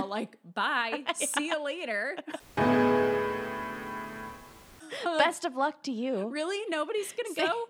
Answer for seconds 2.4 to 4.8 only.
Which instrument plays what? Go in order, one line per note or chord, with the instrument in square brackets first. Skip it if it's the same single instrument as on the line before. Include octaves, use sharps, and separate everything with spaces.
[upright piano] D2 A2 [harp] G#3 [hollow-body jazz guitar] B3 D#4 G#4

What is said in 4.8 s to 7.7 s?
Best of luck to you. Really? Nobody's gonna Safe- go?